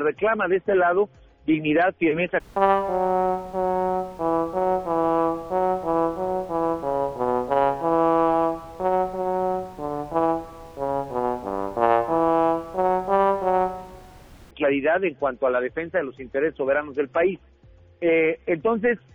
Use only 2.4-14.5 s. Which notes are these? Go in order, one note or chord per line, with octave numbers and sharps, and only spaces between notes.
G3
F#3
F#3
E3
F#3
E3
F#3
E3
F#3
E3
C#3
B2
C#3
E3
F#3
F#3
D3
E3
C#3
B2
G2
A#2
E3
F#3
G3
F#3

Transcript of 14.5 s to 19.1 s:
claridad en cuanto a la defensa de los intereses soberanos del país. Eh, entonces,